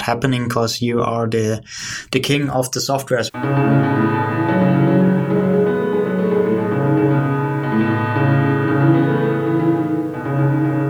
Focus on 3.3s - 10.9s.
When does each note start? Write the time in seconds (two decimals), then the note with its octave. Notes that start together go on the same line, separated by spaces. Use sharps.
3.34 B2
3.43 C#3
3.56 C#3
3.64 A2
3.70 B2
3.83 B2
3.96 A2
4.14 B2
4.31 E3
4.48 F#3
4.61 C#3
4.74 E3
4.87 F#3
5.01 F#3
5.18 F#3
5.30 G#3
5.36 F#3
5.53 G#3
5.66 B3
5.79 A3
5.92 G#3
6.06 F#3
6.18 A3
6.31 G#3
6.45 A2
6.58 B2
6.71 C#3
6.84 D#3
6.97 C#3
7.10 B2
7.63 B2
7.72 A2
7.81 B2
8.16 C#3
8.63 D#3
8.68 C#3
8.81 E3
8.94 B3
9.07 A3
9.20 A3
9.47 E3
9.60 E3
9.73 D#3
10.14 B2
10.25 C#3
10.38 C#3
10.52 D#3
10.65 C#3